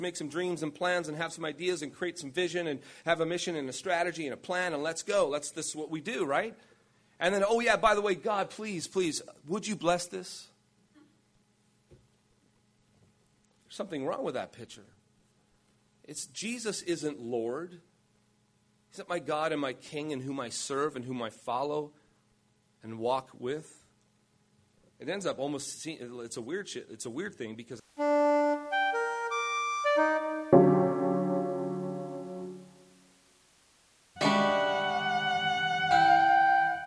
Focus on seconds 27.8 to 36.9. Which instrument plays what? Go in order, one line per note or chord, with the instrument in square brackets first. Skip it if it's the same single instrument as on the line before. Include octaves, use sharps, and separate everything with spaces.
[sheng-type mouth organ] D4
G5
A#4
D6
D5
D#4
[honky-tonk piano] D3 F#3 C#4 F4 G4
[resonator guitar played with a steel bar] G3 D4 [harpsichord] G#3 F#4 E5 [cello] F#5
[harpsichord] E4 [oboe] G5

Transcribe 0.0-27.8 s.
make some dreams and plans and have some ideas and create some vision and have a mission and a strategy and a plan and let's go. Let's, this is what we do, right? And then, oh yeah, by the way, God, please, please, would you bless this? Something wrong with that picture. It's Jesus isn't Lord. He's not my God and my King and whom I serve and whom I follow and walk with. It ends up almost it's a weird shit, it's a weird thing because